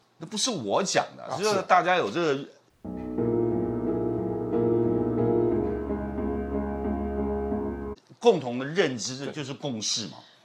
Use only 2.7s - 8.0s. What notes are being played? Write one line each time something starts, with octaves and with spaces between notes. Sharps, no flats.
B1
A#2 A#3 E4 G#4
B1
A#2 A#3 E4 G#4
B1
A#2 A#3 E4 G#4
B1
A#2 A#3 E4 G#4
C#2
C#3 G#3
C#2
C#3 G#3
C#2
C#3 G#3
C#2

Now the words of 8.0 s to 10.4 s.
共同的认知，就是共识嘛。